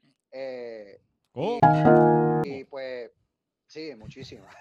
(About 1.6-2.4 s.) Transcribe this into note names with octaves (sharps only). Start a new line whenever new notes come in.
D#3 F5 G#5
A#3 F4 D#5 F#5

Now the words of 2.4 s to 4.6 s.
y pues, sí, muchísimas.